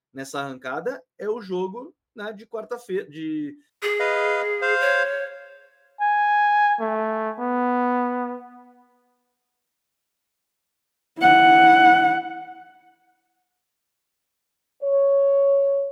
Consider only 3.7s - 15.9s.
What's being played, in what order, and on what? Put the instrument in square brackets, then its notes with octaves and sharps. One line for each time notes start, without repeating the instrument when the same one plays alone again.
[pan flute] G#4
[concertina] B4 D#5 F5
C5 F5
[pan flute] C#5
[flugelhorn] G#5
A3
B3
[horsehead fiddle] E4 F#5
[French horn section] C#5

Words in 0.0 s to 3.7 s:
nessa arrancada é o jogo né, de quarta-feira, de